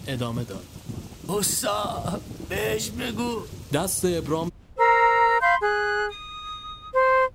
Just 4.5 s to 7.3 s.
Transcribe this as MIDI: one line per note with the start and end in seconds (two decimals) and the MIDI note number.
4.77 5.37 70
4.77 5.37 72
4.77 5.37 82
4.77 5.37 88
5.41 5.56 77
5.41 5.56 83
5.41 5.56 84
5.41 5.56 91
5.62 6.08 68
5.62 6.08 90
6.10 6.89 87
6.92 7.25 72